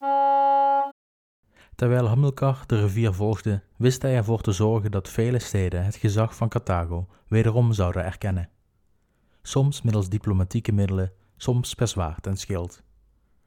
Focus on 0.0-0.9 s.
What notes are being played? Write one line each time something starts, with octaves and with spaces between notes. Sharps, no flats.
C#4